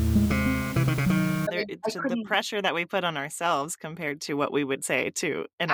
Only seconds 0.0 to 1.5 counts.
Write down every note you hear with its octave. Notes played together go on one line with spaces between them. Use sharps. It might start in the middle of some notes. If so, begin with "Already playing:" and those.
Already playing: D#2 A2
G#3
C3
C4
C3 E3
D#3
C#3
D#3 F#3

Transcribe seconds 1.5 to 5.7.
There, it's the pressure that we put on ourselves compared to what we would say to an Absolutely.